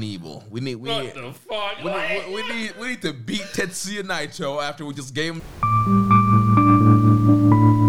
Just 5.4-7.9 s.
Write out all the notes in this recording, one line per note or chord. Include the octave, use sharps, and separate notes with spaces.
A2 D6
G3
A2 D6
A2
D4 D6
A2
A2
D4
A2 B5